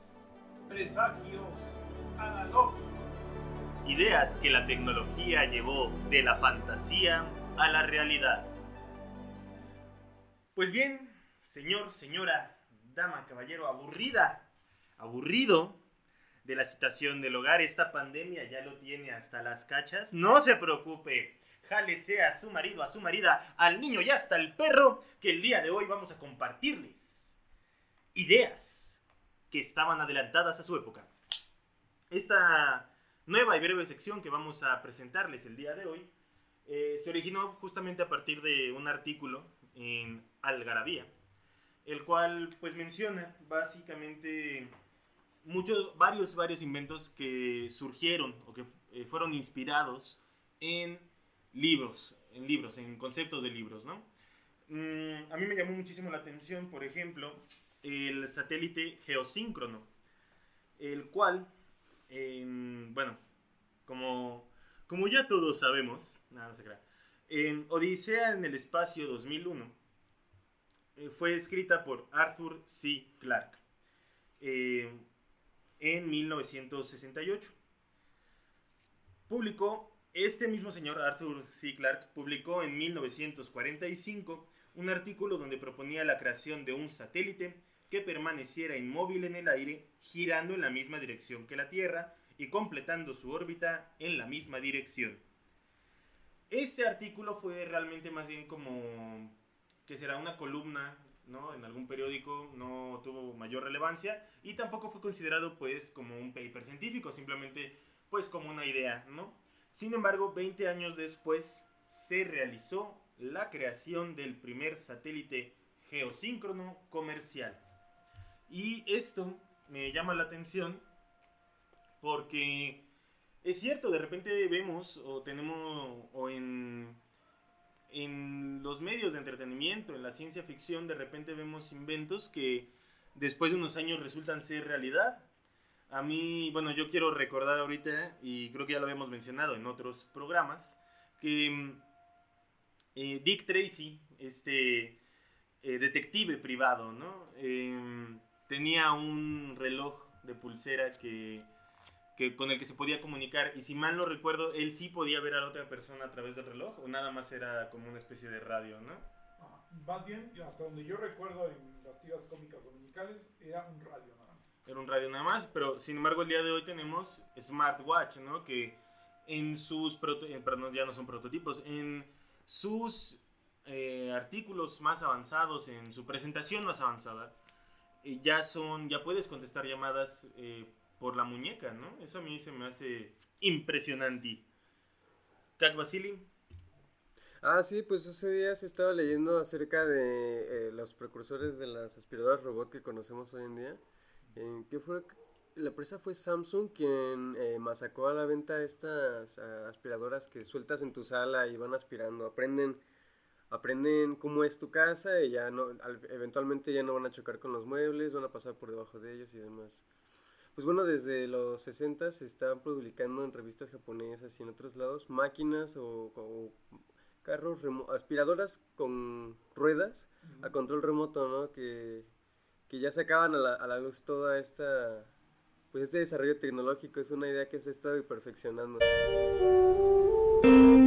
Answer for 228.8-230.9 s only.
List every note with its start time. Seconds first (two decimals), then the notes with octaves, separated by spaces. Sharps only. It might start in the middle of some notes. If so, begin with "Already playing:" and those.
Already playing: A#4 D5
229.06 G4
229.39 F#4
229.75 G4
230.09 A4
230.43 C4 A#4